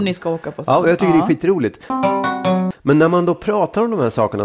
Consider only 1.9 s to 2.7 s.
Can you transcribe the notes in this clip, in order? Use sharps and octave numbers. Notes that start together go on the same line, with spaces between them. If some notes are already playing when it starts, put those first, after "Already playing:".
Already playing: C4
G3
F#4
F#3